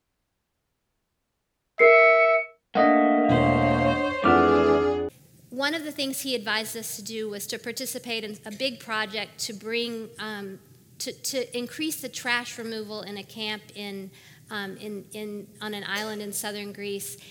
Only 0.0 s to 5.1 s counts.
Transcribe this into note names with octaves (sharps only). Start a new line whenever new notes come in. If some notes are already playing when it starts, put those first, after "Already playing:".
A#4 E5 C7 C#7
A3 A#3 D4 D#5 F#5
E1 C5 C#5
F2 E3 A3 D4 G#4 F#5 D6 F6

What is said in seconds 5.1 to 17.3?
one of the things he advised us to do was to participate in a big project to bring um, to, to increase the trash removal in a camp in, um, in, in on an island in southern Greece.